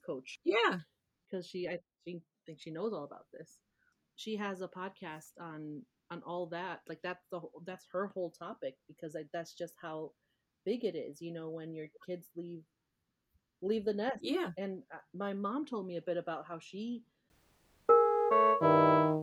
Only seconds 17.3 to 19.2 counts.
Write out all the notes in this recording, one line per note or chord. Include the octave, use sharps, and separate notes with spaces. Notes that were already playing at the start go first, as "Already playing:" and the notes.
G#4 A#4
A3 C#5
G2 D#3 E4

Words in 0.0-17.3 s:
Coach Yeah. because she I she thinks she knows all about this. She has a podcast on on all that. Like that's the whole, that's her whole topic because like, that's just how big it is. You know, when your kids leave leave the nest Yeah. and uh, my mom told me a bit about how she